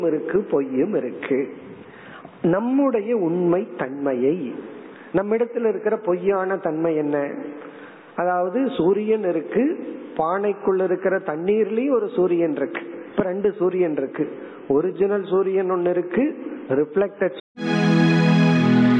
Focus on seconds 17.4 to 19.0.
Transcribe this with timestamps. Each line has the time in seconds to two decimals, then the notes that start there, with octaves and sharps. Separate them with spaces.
17.55 E3 G#3 B3 G#5
18.48 B2 G#3 B3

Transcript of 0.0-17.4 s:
இருக்கு பொய்யும் இருக்கு. நம்முடைய உண்மை தன்மையை நம்மிடத்துல இருக்கிற பொய்யான தன்மை என்ன? அதாவது சூரியன் இருக்கு பானைக்குள்ள இருக்கிற தண்ணீர்லயும் ஒரு சூரியன் இருக்கு. இப்ப ரெண்டு சூரியன் இருக்கு. ஒரிஜினல் சூரியன் ஒன்னு இருக்கு ரிஃப்ளெக்டட்